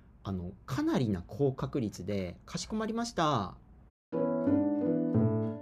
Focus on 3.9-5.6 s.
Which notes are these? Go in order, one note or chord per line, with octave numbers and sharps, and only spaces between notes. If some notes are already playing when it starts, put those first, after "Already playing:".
E3 B3 C#4 E4
G#2 D4
E3 B3
A2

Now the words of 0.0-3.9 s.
あのかなりな高確率でかしこまりました